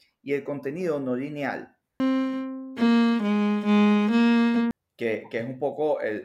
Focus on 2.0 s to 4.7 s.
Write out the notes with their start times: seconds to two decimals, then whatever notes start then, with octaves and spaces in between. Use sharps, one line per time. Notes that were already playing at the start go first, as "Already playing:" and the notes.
Already playing: C4
2.78 A#3
3.22 G#3
3.66 G#3
4.11 A#3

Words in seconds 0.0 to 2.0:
y el contenido no lineal,